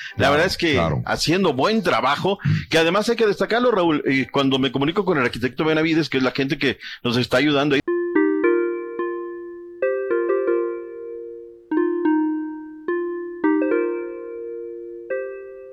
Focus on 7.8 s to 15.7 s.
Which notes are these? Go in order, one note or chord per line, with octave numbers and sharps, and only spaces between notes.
F4
D#4 G4
F4 A#4
F4
G4 C5
F4 A#4
G4 C5
F4 A#4
D#4
F4
D#4
F4
D#4 G4
C5
F4 A#4
G4 C5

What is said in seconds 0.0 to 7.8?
La verdad es que haciendo buen trabajo, que además hay que destacarlo, Raúl, y cuando me comunico con el arquitecto Benavides, que es la gente que nos está ayudando ahí